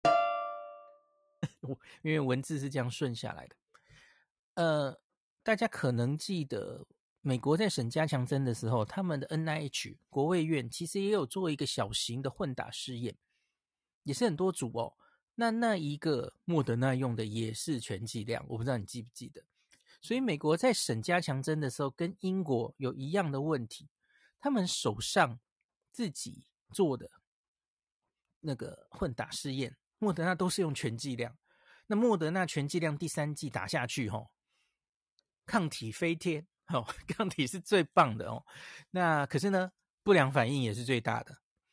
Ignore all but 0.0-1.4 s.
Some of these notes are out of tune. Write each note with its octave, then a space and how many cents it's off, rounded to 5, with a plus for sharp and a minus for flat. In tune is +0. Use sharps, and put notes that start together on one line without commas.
D5 +0 F5 -25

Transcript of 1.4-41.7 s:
我因为文字是这样顺下来的。呃，大家可能记得，美国在审加强针的时候，他们的 NIH 国卫院其实也有做一个小型的混打试验，也是很多组哦。那那一个莫德纳用的也是全剂量，我不知道你记不记得。所以美国在审加强针的时候，跟英国有一样的问题，他们手上自己做的那个混打试验，莫德纳都是用全剂量。那莫德纳全剂量第三剂打下去，吼，抗体飞天，吼， 抗体是最棒的哦。那可是呢，不良反应也是最大的。